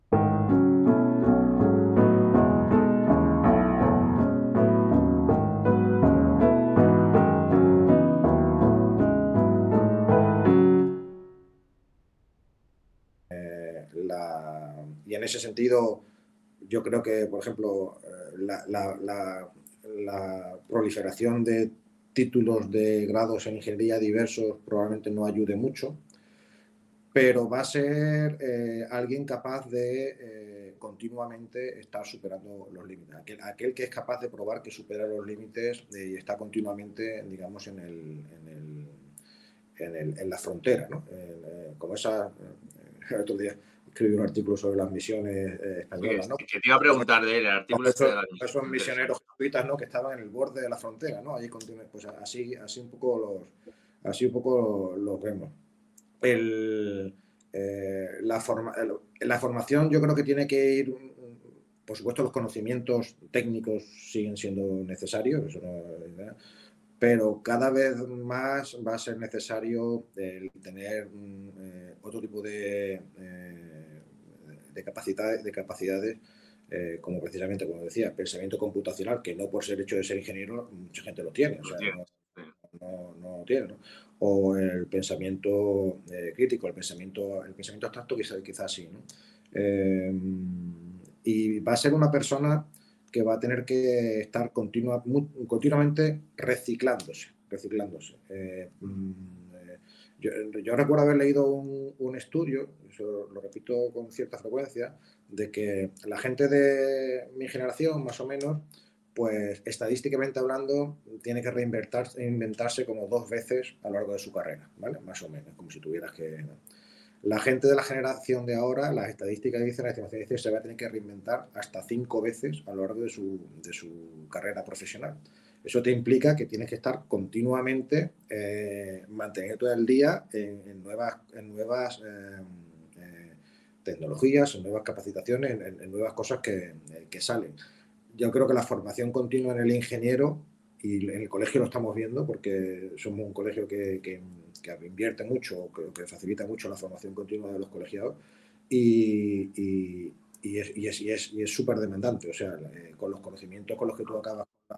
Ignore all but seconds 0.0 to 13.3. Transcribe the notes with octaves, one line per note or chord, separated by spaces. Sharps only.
A1 G#2 D#3
C#3 F#3 C#4
B2 A3 C#4 E4
B1 B2 A3 C#4 F#4
G#2 F#3 A3 C#4 G#4
A2 F#3 B3 D#4
F#1 E2 B2 G#3
B2 G#3 D#4 A4
D#2 C#3 E3 G#3
B1 B2 A3 E4
F#1 E2 B2 A3
B2 G#3 C#4
A2 F#3 B3 E4
D#2 C#3 F#3 B3 D#4
A1 G#2 D#3
G#2 F#3 B3 F#4 B4
E1 D#2 C#3 G#3 C#4
B2 A3 E4 B4
G#2 E3 B3 D#4 F#4
F#2 D#3 G#3
G#1 F#2 C#3 F#3 C#4
C#3 E3 B3 D#4
D#2 D#3 F#3 B3 E4
A1 A2 F#3 B3 E4
E2 C#3 G#3 D#4
G#2 F#3 B3 E4
A2 G#3 D#4 A4
G#2 D#3 A3 E4 B4
C#3 F#3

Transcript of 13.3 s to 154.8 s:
la, y en ese sentido, yo creo que, por ejemplo, eh, la, proliferación de títulos de grados en ingeniería diversos probablemente no ayude mucho, pero va a ser eh, alguien capaz de eh, continuamente estar superando los límites. Aquel, que es capaz de probar que supera los límites y está continuamente, digamos, en, el, en, la frontera, ¿no? como esa, el otro día escribí un artículo sobre las misiones eh, españolas. ¿no? Que te iba a preguntar de él, el artículo este de Esos misioneros jesuitas ¿no? que estaban en el borde de la frontera, ¿no? Allí pues así, así un poco los, así un poco los vemos. El, eh, la, forma, la formación yo creo que tiene que ir, por supuesto los conocimientos técnicos siguen siendo necesarios, eso no, pero cada vez más va a ser necesario el tener eh, otro tipo de, eh, de, capacidades, de capacidades eh, como precisamente, como decía, pensamiento computacional, que no por ser hecho de ser ingeniero, mucha gente lo tiene. O sea, no, no, tiene, O el pensamiento crítico, el pensamiento, el pensamiento abstracto, quizás, quizás sí. y va a ser una persona que va a tener que estar continua, continuamente reciclándose. reciclándose. Eh, mm, eh, yo, recuerdo haber leído un, estudio, eso lo repito con cierta frecuencia, de que la gente de mi generación, más o menos, pues estadísticamente hablando, tiene que reinventarse como dos veces a lo largo de su carrera, ¿vale? Más o menos, como si tuvieras que... La gente de la generación de ahora, las estadísticas dicen, la estimación dice, se va a tener que reinventar hasta cinco veces a lo largo de su, de su carrera profesional. Eso te implica que tienes que estar continuamente eh, manteniendo el día en, nuevas, en nuevas eh, eh, tecnologías, en nuevas capacitaciones, en, nuevas cosas que, que, salen. Yo creo que la formación continua en el ingeniero, y en el colegio lo estamos viendo porque somos un colegio que, que que invierte mucho, que, que facilita mucho la formación continua de los colegiados y, y, y es súper demandante. O sea, eh, con los conocimientos con los que tú acabas